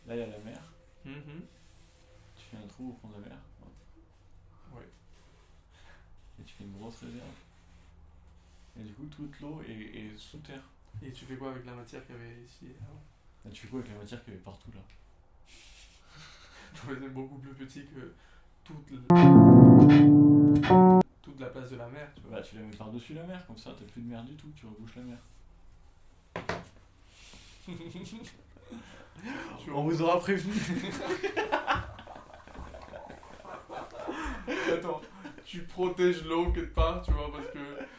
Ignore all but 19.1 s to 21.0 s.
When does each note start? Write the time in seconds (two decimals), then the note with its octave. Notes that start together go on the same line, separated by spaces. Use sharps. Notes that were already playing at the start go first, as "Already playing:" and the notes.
Already playing: F3
19.22 C#3
19.35 A2
19.47 B2
19.59 C#3
19.78 D3
20.70 F#3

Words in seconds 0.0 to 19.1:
Là, il y a la mer. Mhm. Tu fais un trou au fond de la mer. Ouais. Et tu fais une grosse réserve. Et du coup, toute l'eau est, est sous terre. Et tu fais quoi avec la matière qu'il y avait ici Et tu fais quoi avec la matière qu'il y avait partout là? C'est beaucoup plus petit que toute,